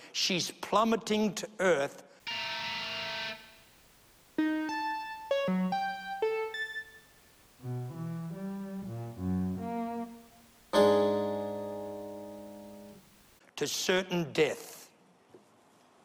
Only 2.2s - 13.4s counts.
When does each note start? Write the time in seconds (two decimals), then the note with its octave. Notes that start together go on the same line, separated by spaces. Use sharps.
2.28 A3 A#4
4.38 D#4
4.69 A5
5.31 C#5
5.48 F#3
5.72 G5
6.22 A4
6.54 A6
7.61 B2
7.93 E3
8.34 G3
8.86 A#2
9.18 F#2
9.60 A#3
10.74 G#2 G#3 D4 G#4